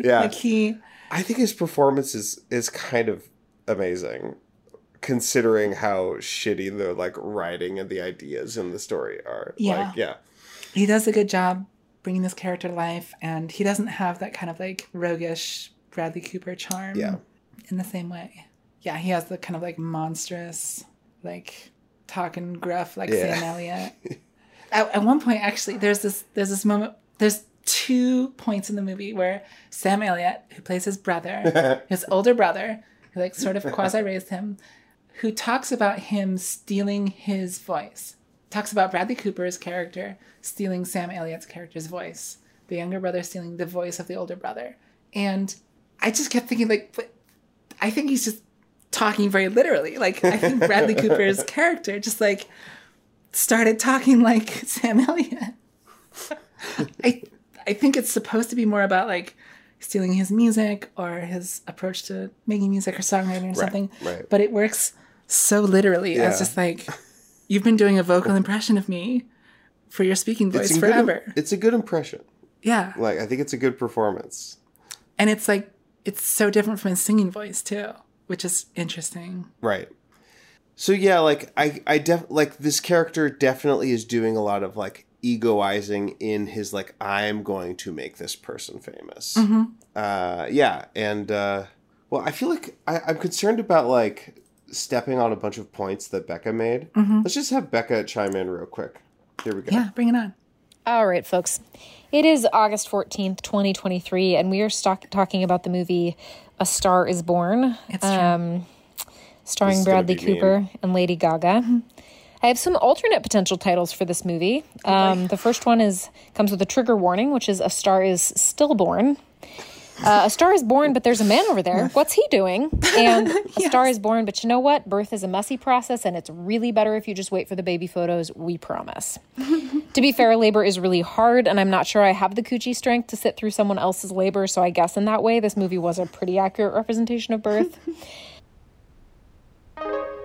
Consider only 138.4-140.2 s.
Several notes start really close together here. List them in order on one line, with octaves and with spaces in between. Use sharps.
D#4 D#5 G#4 C5 C#5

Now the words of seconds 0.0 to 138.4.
Yeah. Like he, I think his performance is is kind of amazing considering how shitty the like writing and the ideas in the story are. Yeah. Like yeah. he does a good job bringing this character to life, and he doesn't have that kind of like roguish Bradley Cooper charm. Yeah. In the same way. Yeah, he has the kind of like monstrous, like talking gruff like Yeah. Sam Elliott. at, at one point, actually, there's this there's this moment. There's two points in the movie where Sam Elliott, who plays his brother, his older brother, who like sort of quasi raised him, who talks about him stealing his voice. Talks about Bradley Cooper's character stealing Sam Elliott's character's voice, the younger brother stealing the voice of the older brother. And I just kept thinking, like, but I think he's just talking very literally. Like, I think Bradley Cooper's character just like started talking like Sam Elliott. I I think it's supposed to be more about like stealing his music or his approach to making music or songwriting or something. right. But it works so literally Yeah. as just like you've been doing a vocal impression of me for your speaking voice It's a good- forever. it's a good impression. yeah. Like I think it's a good performance. And it's like it's so different from his singing voice too, which is interesting. Right. So yeah, like I I def like this character definitely is doing a lot of like egoizing in his like I'm going to make this person famous. Uh yeah, and uh well I feel like I, I'm concerned about like stepping on a bunch of points that Becca made. Let's just have Becca chime in real quick. Here we go. Yeah, bring it on. All right, folks. It is August 14th, 2023, and we are stock- talking about the movie A Star is Born, It's true. um, starring This is gonna Bradley be mean. Cooper and Lady Gaga. I have some alternate potential titles for this movie. Um, the first one is comes with a trigger warning, which is A Star is Stillborn. Uh, a star is born, but there's a man over there. What's he doing? And a star is born, but you know what? Birth is a messy process, and it's really better if you just wait for the baby photos. We promise. to be fair, labor is really hard, and I'm not sure I have the coochie strength to sit through someone else's labor. So I guess in that way, this movie was a pretty accurate representation of birth.